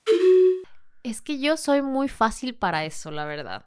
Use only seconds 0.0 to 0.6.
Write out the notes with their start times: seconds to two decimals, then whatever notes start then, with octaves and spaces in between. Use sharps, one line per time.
0.07 A4
0.13 F4
0.19 F#4